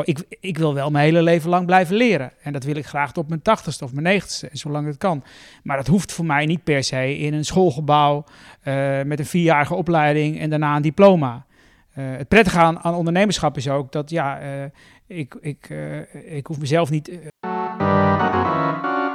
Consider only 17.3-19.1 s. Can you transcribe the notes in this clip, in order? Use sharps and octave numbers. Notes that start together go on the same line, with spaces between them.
F#3 A3
G2 D3 D#3 G3 B4
F#3 A3 A#3 C#4 D#4 F#5
F#2 A#3 C4 F#4 G#4
D#3 F3 C#4 E4 B4
C#4 D4 F4 F#4